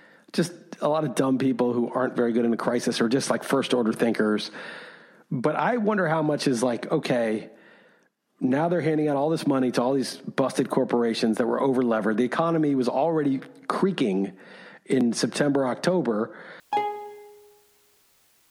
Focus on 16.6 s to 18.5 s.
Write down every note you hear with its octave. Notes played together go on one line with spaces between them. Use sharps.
G#4 G#5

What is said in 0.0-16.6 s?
just a lot of dumb people who aren't very good in a crisis or just like first order thinkers. But I wonder how much is like, okay, now they're handing out all this money to all these busted corporations that were over levered. The economy was already creaking in September, October.